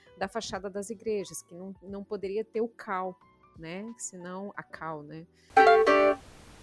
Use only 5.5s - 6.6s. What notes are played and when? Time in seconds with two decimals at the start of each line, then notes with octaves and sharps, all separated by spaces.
5.57 A3 D4 G4 G5
5.67 F5
5.86 A3 D4 G4 D5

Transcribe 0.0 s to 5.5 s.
da fachada das igrejas, que não, não poderia ter o cal, né? Senão a cal, né?